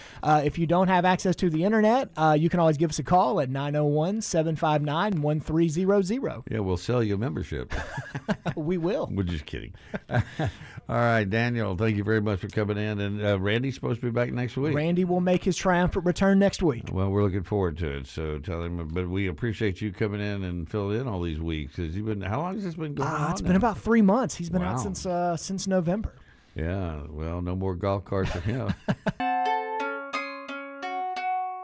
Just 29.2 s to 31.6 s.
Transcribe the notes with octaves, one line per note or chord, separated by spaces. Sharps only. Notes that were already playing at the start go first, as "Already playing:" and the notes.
Already playing: C4 F#5 A5
A4
C#4
C#4 C6 D#6
C#4
F#4
F#4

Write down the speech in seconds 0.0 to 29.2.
Uh, if you don't have access to the internet, uh, you can always give us a call at 901 759 1300. Zero. Yeah, we'll sell you a membership. we will. We're just kidding. All right, Daniel, thank you very much for coming in. And uh, Randy's supposed to be back next week. Randy will make his triumphant return next week. Well, we're looking forward to it. So tell him. But we appreciate you coming in and filling in all these weeks. Has he been? How long has this been going uh, on? It's now? been about three months. He's been Wow. out since uh, since November. Yeah. Well, no more golf carts for him.